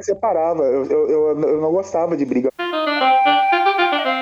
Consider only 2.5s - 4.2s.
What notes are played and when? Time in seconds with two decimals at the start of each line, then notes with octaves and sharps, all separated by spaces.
2.59 F4
2.73 D#4
2.86 D4
2.96 F5
3.00 C4 G5
3.26 D4
3.53 F4
3.66 G4
3.79 F4
3.92 D4
3.99 D#5
4.05 C4 F5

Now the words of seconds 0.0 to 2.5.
separava. Eu, eu, eu, eu, não gostava de briga.